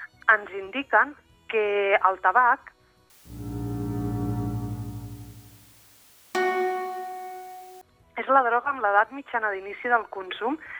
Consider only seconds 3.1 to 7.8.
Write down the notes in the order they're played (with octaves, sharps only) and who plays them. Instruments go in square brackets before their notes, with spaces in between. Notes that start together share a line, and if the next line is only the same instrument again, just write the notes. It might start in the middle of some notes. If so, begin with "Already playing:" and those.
[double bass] A#1 G#2
[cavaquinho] F#4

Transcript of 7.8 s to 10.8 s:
és la droga amb l'edat mitjana d'inici del consum